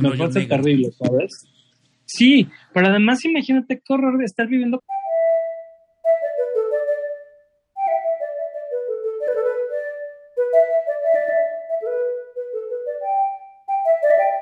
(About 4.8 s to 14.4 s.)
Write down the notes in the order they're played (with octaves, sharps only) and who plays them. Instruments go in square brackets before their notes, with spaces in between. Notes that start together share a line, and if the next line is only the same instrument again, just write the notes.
[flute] G5
E5
E5
D5
B4
A4
D5
D5
G5
E5
E5
D5
E5
D5
B4
A4
A4
D5
B4
A4
B4
D5
B4
E5
E5
D5
E5
D5
E5
E5
A4
B4
B4
A4
B4
D5
G5
G5
E5
D5
E5
G5